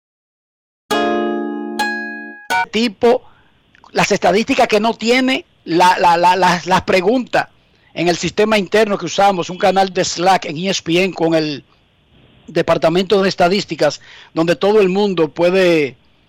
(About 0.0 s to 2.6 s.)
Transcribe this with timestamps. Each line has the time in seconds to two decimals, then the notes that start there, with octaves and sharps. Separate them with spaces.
0.91 A3 D4 F4 G#4
1.79 G#5
2.50 A#4 F#5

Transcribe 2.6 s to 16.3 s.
tipo, las estadísticas que no tiene, la, la, la, las preguntas en el sistema interno que usamos, un canal de Slack en ESPN con el departamento de estadísticas, donde todo el mundo puede